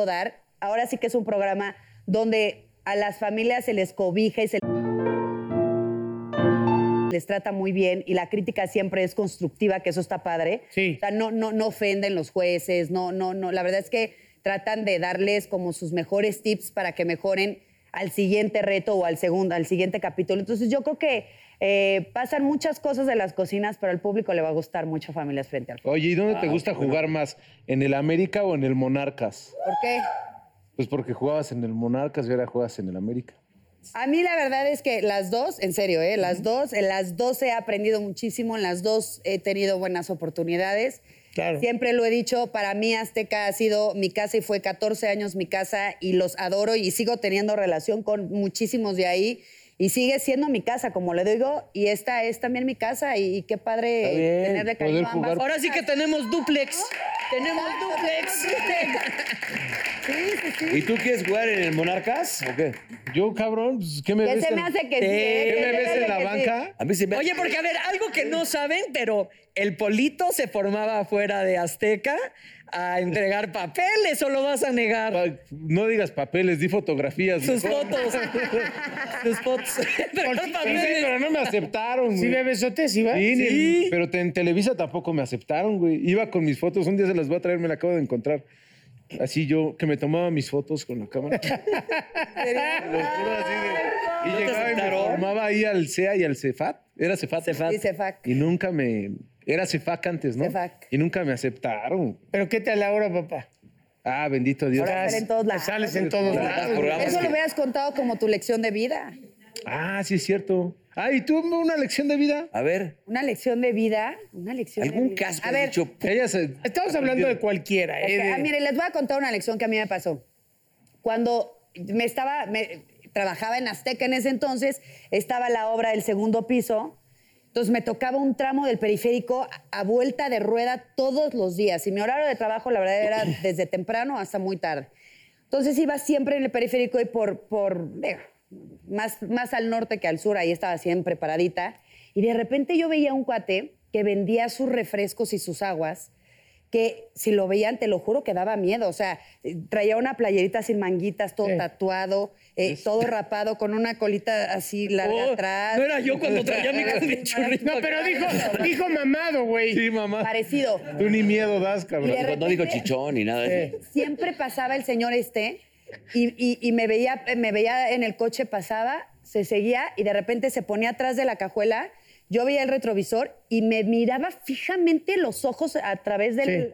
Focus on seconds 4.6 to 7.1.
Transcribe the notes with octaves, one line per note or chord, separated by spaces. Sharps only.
A#2 F3 D5
A4
C5
A#4
A#2 F3 E5
D5
A#2 F3 C5
A5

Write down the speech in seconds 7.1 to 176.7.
les trata muy bien y la crítica siempre es constructiva, que eso está padre. Sí. O sea, no, no, no ofenden los jueces, no, no, no. La verdad es que tratan de darles como sus mejores tips para que mejoren al siguiente reto o al segundo, al siguiente capítulo. Entonces yo creo que eh, pasan muchas cosas de las cocinas, pero al público le va a gustar mucho Familias Frente al Fuego. Oye, ¿y dónde Ah, te gusta jugar más? ¿En el América o en el Monarcas? ¿Por qué? Pues porque jugabas en el Monarcas y ahora juegas en el América. A mí la verdad es que las dos, en serio, ¿eh? las dos, en las dos he aprendido muchísimo, en las dos he tenido buenas oportunidades. Claro. Siempre lo he dicho, para mí Azteca ha sido mi casa y fue 14 años mi casa y los adoro y sigo teniendo relación con muchísimos de ahí y sigue siendo mi casa, como le digo, y esta es también mi casa y, y qué padre bien, tenerle cariño poder a ambas. jugar. Ahora sí que tenemos duplex. Tenemos duplex. Sí, sí, sí. ¿Y tú quieres jugar en el Monarcas o qué? Yo, cabrón, pues, ¿qué me ¿Qué ves? se en- me hace que sí? ¿eh? ¿Qué ¿Qué me ves en la banca? A mí se me Oye, porque a ver, algo que no saben, pero el Polito se formaba fuera de Azteca a entregar papeles, ¿o lo vas a negar? Pa- No digas papeles, di fotografías. Sus mejor. fotos. Sus fotos. Entregar Sí, pero no me aceptaron, ¿Sí güey. sí va? Sí, ni Sí. en- pero te- en Televisa tampoco me aceptaron, güey. Iba con mis fotos, un día se las voy a traer, me la acabo de encontrar. Así yo, que me tomaba mis fotos con la cámara. Y ¿No te llegaba y me formaba ahí al CEA y al CEFAT. Era CEFAT. Cefat. Sí, Cefac. Y nunca me... Era CEFAC antes, ¿no? Cefac. Y nunca me aceptaron. ¿Pero qué tal ahora, papá? Ah, bendito Dios. Ahora sale en todos lados. Sales en todos lados. Eso lo hubieras contado como tu lección de vida. Ah, sí es cierto. Ah, ¿y tú una lección de vida? A ver, Una lección de vida, una lección de ¿algún vida. caso que A has ver, dicho? Ella se... Estamos hablando de cualquiera. ¿eh? ok, De- ah, mire, les voy a contar una lección que a mí me pasó. Cuando me estaba, me- trabajaba en Azteca en ese entonces, estaba la obra del segundo piso, entonces me tocaba un tramo del periférico a, vuelta de rueda todos los días y mi horario de trabajo la verdad era desde temprano hasta muy tarde. Entonces iba siempre en el periférico y por, por digo, más, más al norte que al sur, ahí estaba siempre paradita. Y de repente yo veía un cuate que vendía sus refrescos y sus aguas, que si lo veían, te lo juro que daba miedo. O sea, traía una playerita sin manguitas, todo Sí. tatuado, eh, todo rapado, con una colita así larga Oh, atrás. no era yo cuando traía mi caprichurrito. No, pero dijo, dijo mamado, güey. Sí, mamá. Parecido. Tú ni miedo das, cabrón. No digo chichón ni nada de eso. siempre pasaba el señor este y, y- y me, veía, me veía en el coche, pasaba, se seguía y de repente se ponía atrás de la cajuela. Yo veía el retrovisor y me miraba fijamente los ojos a través del, Sí.